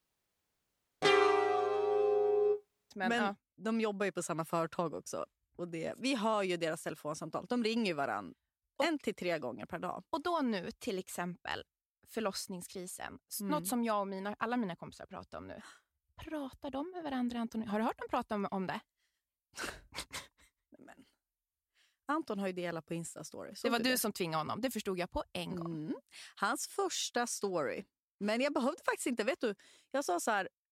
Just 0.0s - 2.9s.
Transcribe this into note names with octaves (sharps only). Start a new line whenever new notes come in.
G#2 G4